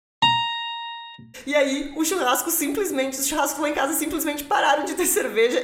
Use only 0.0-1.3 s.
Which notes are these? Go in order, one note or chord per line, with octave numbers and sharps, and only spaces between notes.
A#5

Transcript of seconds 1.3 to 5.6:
E aí o churrasco simplesmente, os churrascos lá em casa simplesmente pararam de ter cerveja